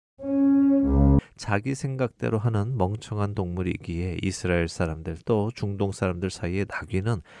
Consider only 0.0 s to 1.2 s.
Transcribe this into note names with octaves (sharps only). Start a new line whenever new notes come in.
C#4
C#2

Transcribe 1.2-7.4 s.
자기 생각대로 하는 멍청한 동물이기에 이스라엘 사람들 또 중동 사람들 사이에 나귀는